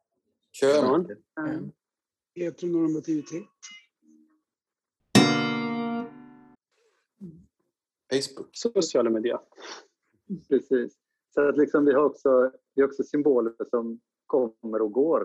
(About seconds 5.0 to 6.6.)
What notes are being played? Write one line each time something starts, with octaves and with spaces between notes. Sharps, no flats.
B2 D3 A#3